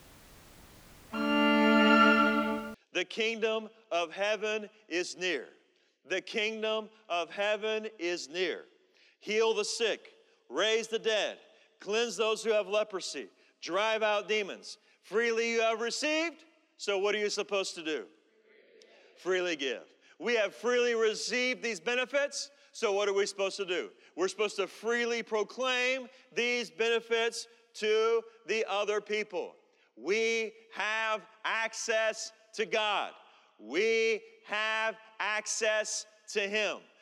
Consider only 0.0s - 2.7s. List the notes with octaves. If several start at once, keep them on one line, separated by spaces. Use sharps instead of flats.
A3 D4 F6